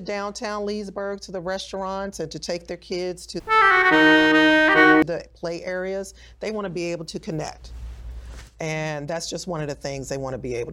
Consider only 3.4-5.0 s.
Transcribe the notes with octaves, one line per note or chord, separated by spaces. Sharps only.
A4
G4
F#4
F#4
D#3 D#4
D#4
G4
D#3 F#4